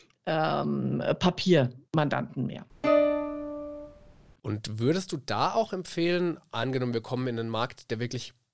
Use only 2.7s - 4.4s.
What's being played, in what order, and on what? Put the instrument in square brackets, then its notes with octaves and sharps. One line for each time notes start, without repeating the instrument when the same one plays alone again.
[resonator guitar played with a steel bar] D4 D5 D#5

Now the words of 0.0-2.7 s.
ähm, Papiermandanten mehr.